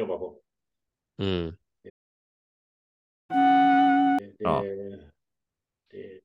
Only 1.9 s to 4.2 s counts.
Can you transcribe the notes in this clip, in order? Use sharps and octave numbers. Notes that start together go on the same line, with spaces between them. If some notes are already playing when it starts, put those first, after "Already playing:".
C#4 F#5